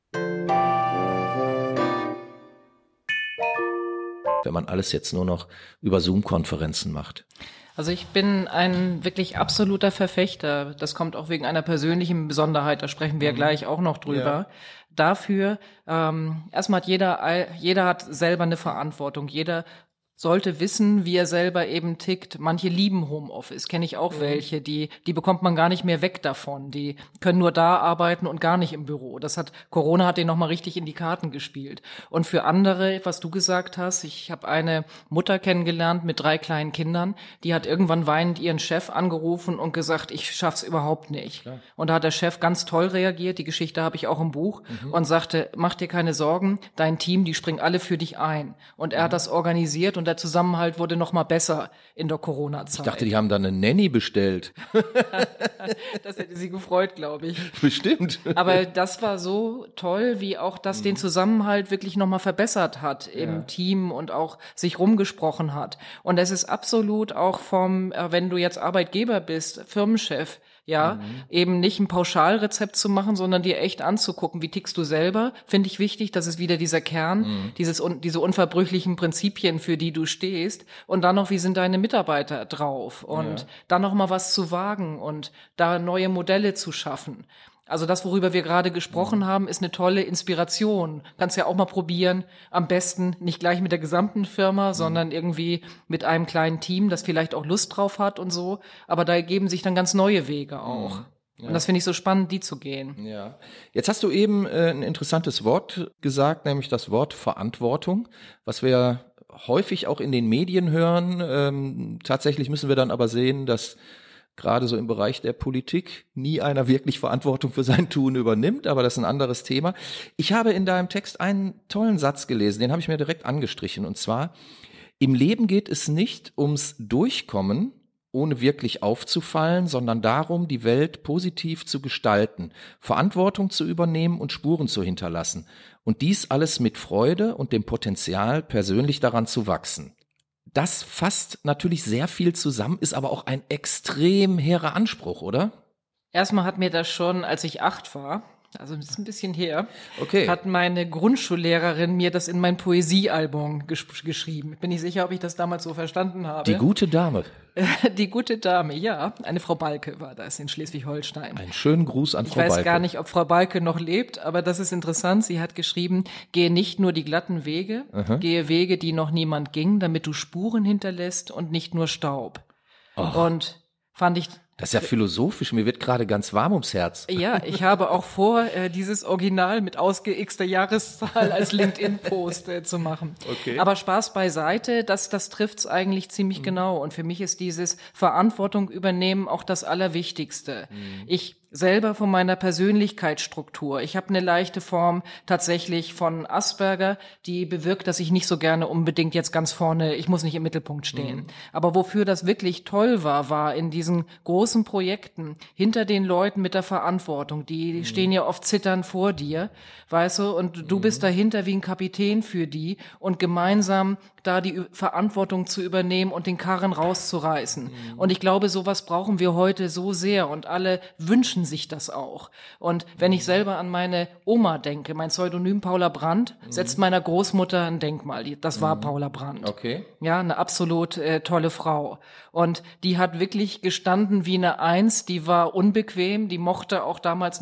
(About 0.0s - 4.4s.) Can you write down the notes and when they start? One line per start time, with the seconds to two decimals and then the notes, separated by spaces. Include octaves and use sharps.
0.14 D3 F3 C5
0.49 B2 E3 G4 D5
0.93 F#2
1.36 C3
1.76 A#2 B3 D#4 G4 D5
3.09 A6 C#7 D#7 F#7
3.38 A#4 D#5 F5 A#5 D#7
3.54 F4 A#4 D6 A6
4.25 C5 D5 A5 C6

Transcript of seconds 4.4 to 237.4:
wenn man alles jetzt nur noch über Zoom-Konferenzen macht. Also ich bin ein wirklich absoluter Verfechter. Das kommt auch wegen einer persönlichen Besonderheit. Da sprechen wir mhm. gleich auch noch drüber. Ja. Dafür ähm, erstmal hat jeder jeder hat selber eine Verantwortung. Jeder sollte wissen, wie er selber eben tickt. Manche lieben Homeoffice, kenne ich auch mhm. welche, die die bekommt man gar nicht mehr weg davon. Die können nur da arbeiten und gar nicht im Büro. Das hat Corona hat den noch mal richtig in die Karten gespielt. Und für andere, was du gesagt hast, ich habe eine Mutter kennengelernt mit drei kleinen Kindern, die hat irgendwann weinend ihren Chef angerufen und gesagt, ich schaff's überhaupt nicht. Klar. Und da hat der Chef ganz toll reagiert, die Geschichte habe ich auch im Buch mhm. und sagte, mach dir keine Sorgen, dein Team, die springen alle für dich ein. Und er mhm. hat das organisiert und der Zusammenhalt wurde noch mal besser in der Corona-Zeit. Ich dachte, die haben dann eine Nanny bestellt. das hätte sie gefreut, glaube ich. Bestimmt. Aber das war so toll, wie auch das mhm. den Zusammenhalt wirklich noch mal verbessert hat im ja. Team und auch sich rumgesprochen hat. Und es ist absolut auch vom, äh, wenn du jetzt Arbeitgeber bist, Firmenchef, ja, mhm. eben nicht ein Pauschalrezept zu machen, sondern dir echt anzugucken, wie tickst du selber, finde ich wichtig, das ist wieder dieser Kern, mhm. dieses, diese unverbrüchlichen Prinzipien, für die du stehst und dann noch, wie sind deine Mitarbeiter drauf und ja. dann noch mal was zu wagen und da neue Modelle zu schaffen. Also das, worüber wir gerade gesprochen mhm. haben, ist eine tolle Inspiration. Kannst ja auch mal probieren. Am besten nicht gleich mit der gesamten Firma, mhm. sondern irgendwie mit einem kleinen Team, das vielleicht auch Lust drauf hat und so. Aber da ergeben sich dann ganz neue Wege auch. Mhm. Ja. Und das finde ich so spannend, die zu gehen. Ja. Jetzt hast du eben äh, ein interessantes Wort gesagt, nämlich das Wort Verantwortung, was wir häufig auch in den Medien hören. Ähm, tatsächlich müssen wir dann aber sehen, dass gerade so im Bereich der Politik nie einer wirklich Verantwortung für sein Tun übernimmt, aber das ist ein anderes Thema. Ich habe in deinem Text einen tollen Satz gelesen, den habe ich mir direkt angestrichen, und zwar, im Leben geht es nicht ums Durchkommen, ohne wirklich aufzufallen, sondern darum, die Welt positiv zu gestalten, Verantwortung zu übernehmen und Spuren zu hinterlassen. Und dies alles mit Freude und dem Potenzial, persönlich daran zu wachsen das fasst natürlich sehr viel zusammen, ist aber auch ein extrem hehrer Anspruch, oder? Erstmal hat mir das schon, als ich acht war, also das ist ein bisschen her, okay. hat meine Grundschullehrerin mir das in mein Poesiealbum gesch geschrieben. Bin ich sicher, ob ich das damals so verstanden habe. Die gute Dame. Die gute Dame, ja. Eine Frau Balke war das in Schleswig-Holstein. Einen schönen Gruß an Frau Balke. Ich weiß gar nicht, ob Frau Balke noch lebt, aber das ist interessant. Sie hat geschrieben, gehe nicht nur die glatten Wege, Aha. gehe Wege, die noch niemand ging, damit du Spuren hinterlässt und nicht nur Staub. Och. Und fand ich das ist ja philosophisch, mir wird gerade ganz warm ums Herz. Ja, ich habe auch vor, äh, dieses Original mit ausgeixter Jahreszahl als LinkedIn-Post äh, zu machen. Okay. Aber Spaß beiseite, das, das trifft's eigentlich ziemlich mhm. genau. Und für mich ist dieses Verantwortung übernehmen auch das Allerwichtigste. Mhm. Ich selber von meiner Persönlichkeitsstruktur. Ich habe eine leichte Form tatsächlich von Asperger, die bewirkt, dass ich nicht so gerne unbedingt jetzt ganz vorne, ich muss nicht im Mittelpunkt stehen. Mhm. Aber wofür das wirklich toll war, war in diesen großen Projekten hinter den Leuten mit der Verantwortung. Die mhm. stehen ja oft zitternd vor dir, weißt du, und du mhm. bist dahinter wie ein Kapitän für die und gemeinsam da die Verantwortung zu übernehmen und den Karren rauszureißen. Mhm. Und ich glaube, sowas brauchen wir heute so sehr und alle wünschen wünschen sich das auch. Und wenn ich selber an meine Oma denke, mein Pseudonym Paula Brandt, mhm. setzt meiner Großmutter ein Denkmal. Das war mhm. Paula Brandt. Okay. Ja, eine absolut äh, tolle Frau. Und die hat wirklich gestanden wie eine Eins, die war unbequem, die mochte auch damals